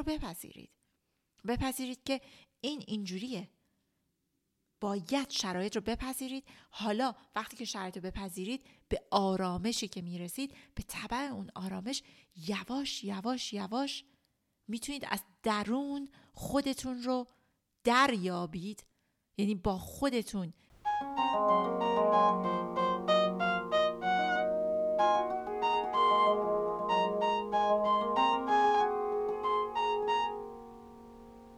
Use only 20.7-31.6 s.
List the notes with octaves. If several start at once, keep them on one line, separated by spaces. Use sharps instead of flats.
G#5
C#4
C4 A#5
G#3
F#3 C6
A#3
A#3 A#5
G#3
F#3 G#5
F#3
F3 C5
F#3 C5
F#3 D#5
F#3
F3 F5
D#5
F#3 F#5
D#4
D#4
F4 G#5
F#4
F#4
G#4
A#4 A#5
G#4
F#4
A#3 C6
G#3
G#3
F3
A#3
G#3
F#3 A#5
G#3
A#5
G#3 G#5
G#3
G#3 C6
A#3
C4 A#5
A#4
G#4 G#5
G#4
F#4
G#4
G#4
G#4 C6
A#5
G#4
A#4 A#5